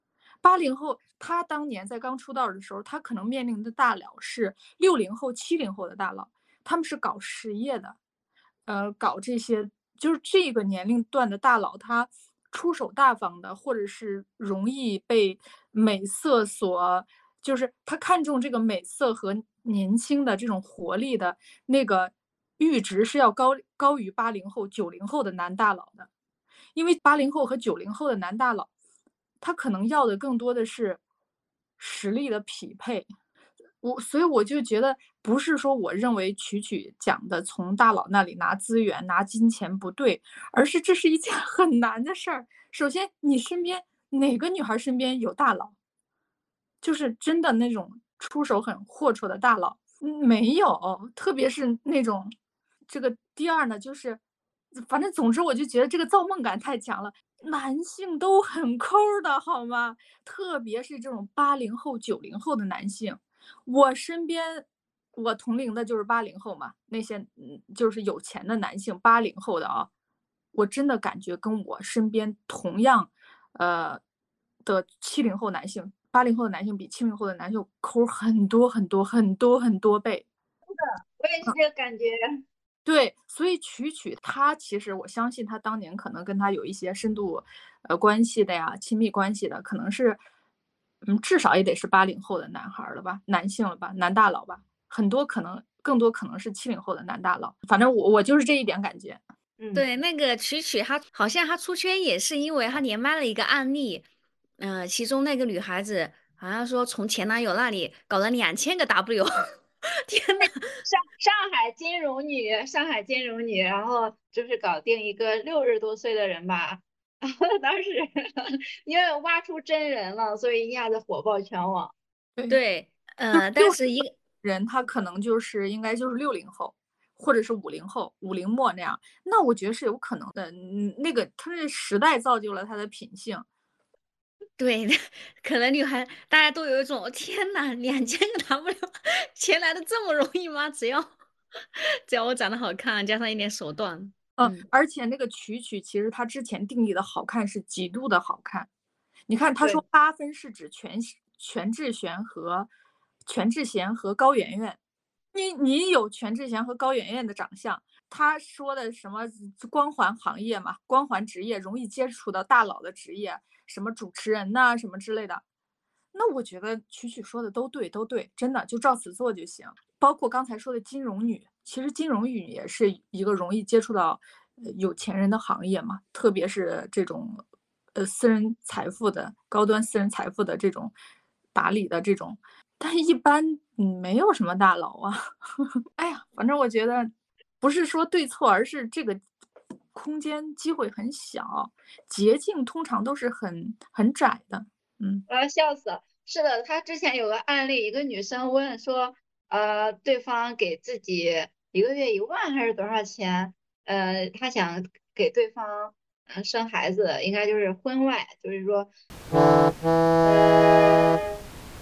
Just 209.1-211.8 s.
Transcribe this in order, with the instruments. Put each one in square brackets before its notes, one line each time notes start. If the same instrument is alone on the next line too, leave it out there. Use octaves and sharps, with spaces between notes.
[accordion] D3 E3
E3
[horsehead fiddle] G#4 D#5